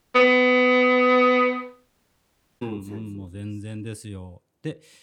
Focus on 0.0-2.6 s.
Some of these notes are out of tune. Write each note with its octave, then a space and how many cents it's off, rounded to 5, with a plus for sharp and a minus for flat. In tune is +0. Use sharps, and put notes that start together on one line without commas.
B3 +25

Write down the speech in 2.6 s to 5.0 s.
んそう。うんもう全然ですよ。で、